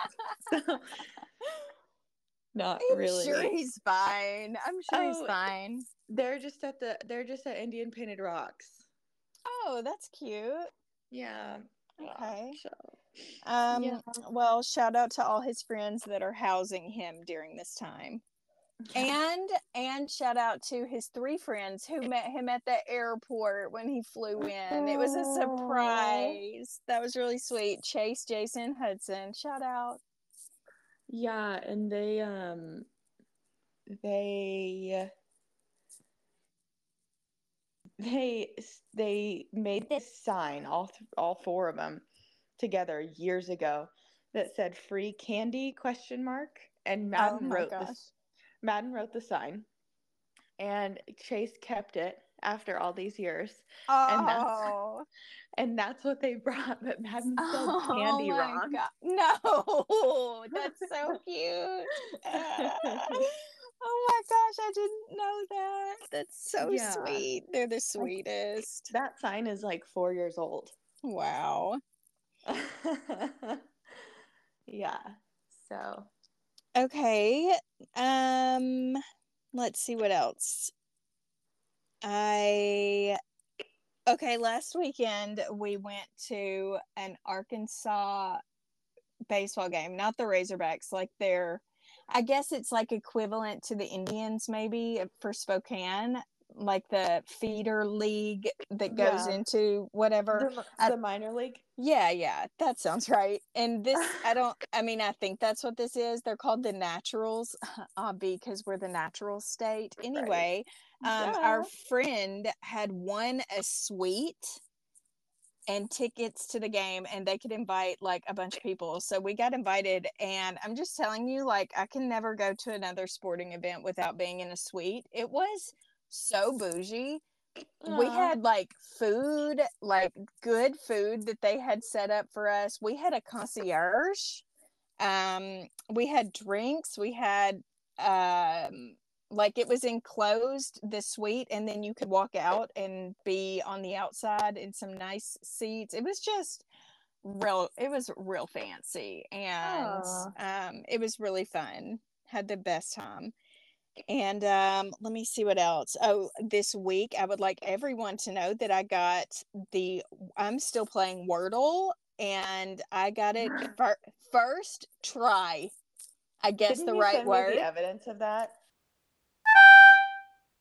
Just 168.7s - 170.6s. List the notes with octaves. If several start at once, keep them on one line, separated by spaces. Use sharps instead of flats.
A5
G5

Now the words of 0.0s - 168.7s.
so, not I'm really. sure he's fine. I'm sure he's Oh, fine. They're just at the. They're just at Indian Painted Rocks. Oh, that's cute. Yeah. Okay. So Um, Yeah. well, shout out to all his friends that are housing him during this time. And and shout out to his three friends who met him at the airport when he flew in. It was a surprise. That was really sweet. Chase, Jason, Hudson. Shout out. Yeah, and they um they they they made this sign all th- all four of them together years ago that said free candy question mark and Madden Oh wrote gosh. this Madden wrote the sign and Chase kept it after all these years And that's- Oh, and that's what they brought but Madden spelled oh candy wrong. God. No, that's so cute. oh my gosh, I didn't know that. That's so Yeah. sweet. They're the sweetest. That sign is like 4 years old. Wow. yeah. So, Okay. Um let's see what else. I Okay, last weekend we went to an Arkansas baseball game, not the Razorbacks, like their I guess it's like equivalent to the Indians maybe for Spokane, like the feeder league that goes Yeah. into whatever. the, I- minor league. Yeah, yeah, that sounds right. And this, I don't, I mean, I think that's what this is. They're called the Naturals, uh, because we're the natural state. Anyway, um, Duh. our friend had won a suite and tickets to the game, and they could invite like a bunch of people. So we got invited, and I'm just telling you, like, I can never go to another sporting event without being in a suite. It was so bougie we had like food, like good food that they had set up for us. We had a concierge. Um, we had drinks. We had um, like it was enclosed the suite, and then you could walk out and be on the outside in some nice seats. It was just real. It was real fancy, and um, it was really fun. Had the best time. And um, let me see what else. Oh, this week I would like everyone to know that I got the. I'm still playing Wordle, and I got it fir- first try. I guess Didn't the right word. the evidence of that?